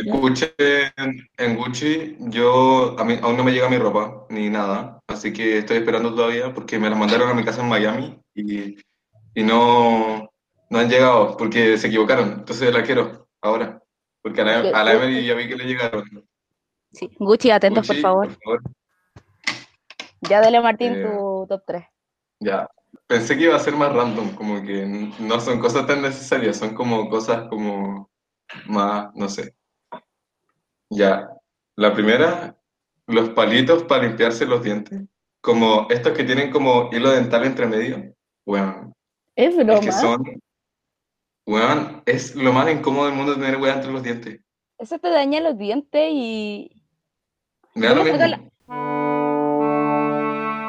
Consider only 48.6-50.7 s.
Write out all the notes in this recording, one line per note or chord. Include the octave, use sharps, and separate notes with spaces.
D3 B3
A3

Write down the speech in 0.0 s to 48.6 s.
escuchen en Gucci, yo a mí aún no me llega mi ropa ni nada, así que estoy esperando todavía porque me las mandaron a mi casa en Miami y, y no, no han llegado porque se equivocaron, entonces la quiero ahora, porque a la, a la Emily ya vi que le llegaron. Sí. Gucci, atentos, Gucci, por favor. Ya dale, Martín, Eh, tu top 3. Ya, pensé que iba a ser más random, como que no son cosas tan necesarias, son como cosas como más, no sé. Ya, la primera, los palitos para limpiarse los dientes, como estos que tienen como hilo dental entre medio. Bueno, Es es broma. que son, weón, es lo más incómodo del mundo tener weá entre los dientes. Eso te daña los dientes y. Yo, lo la-